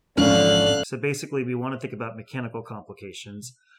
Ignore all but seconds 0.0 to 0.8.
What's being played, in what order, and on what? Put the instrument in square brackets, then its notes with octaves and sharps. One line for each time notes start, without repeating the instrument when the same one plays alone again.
[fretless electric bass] A1 F2 G#2 [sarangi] D3 [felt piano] C#4 [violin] F5 F#6